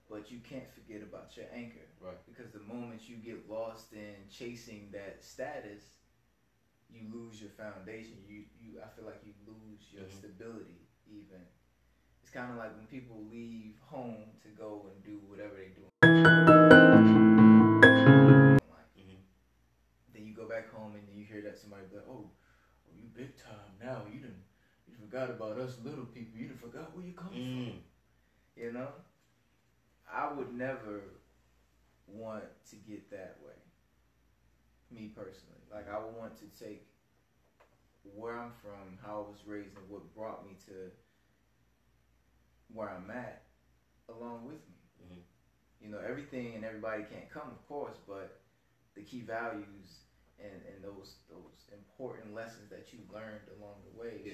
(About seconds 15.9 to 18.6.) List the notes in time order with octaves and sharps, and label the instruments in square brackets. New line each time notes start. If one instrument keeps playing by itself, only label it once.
[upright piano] E3 G#6
E3 F#6
D#4 E6
C4 F#6
A2
A2
A2
A2
C4 G#6
C#3
C#3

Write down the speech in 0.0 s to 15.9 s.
but you can't forget about your anchor Right. because the moment you get lost in chasing that status you lose your foundation you you i feel like you lose your Mhm. stability even it's kind of like when people leave home to go and do whatever they do